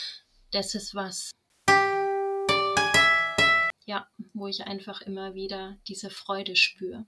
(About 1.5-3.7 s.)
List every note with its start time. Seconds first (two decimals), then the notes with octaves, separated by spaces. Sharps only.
1.68 G4
2.49 D5
2.77 G#5
2.94 E5
3.38 E5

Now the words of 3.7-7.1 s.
ja, wo ich einfach immer wieder diese Freude spüre.